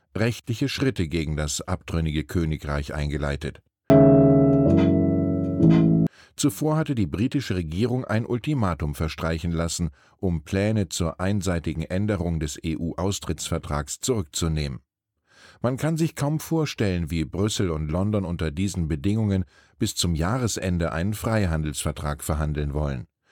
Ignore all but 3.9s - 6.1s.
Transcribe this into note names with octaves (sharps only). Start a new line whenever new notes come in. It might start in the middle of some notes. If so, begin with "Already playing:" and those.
Already playing: D#2 C#3 G#3 E5
F#2 E3 G#3
A1 A2 E3 G#3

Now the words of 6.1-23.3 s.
Zuvor hatte die britische Regierung ein Ultimatum verstreichen lassen, um Pläne zur einseitigen Änderung des EU-Austrittsvertrags zurückzunehmen. Man kann sich kaum vorstellen, wie Brüssel und London unter diesen Bedingungen bis zum Jahresende einen Freihandelsvertrag verhandeln wollen.